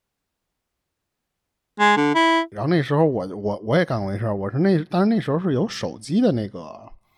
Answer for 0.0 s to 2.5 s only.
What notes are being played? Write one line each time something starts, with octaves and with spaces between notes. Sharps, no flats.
G#3
D3
E4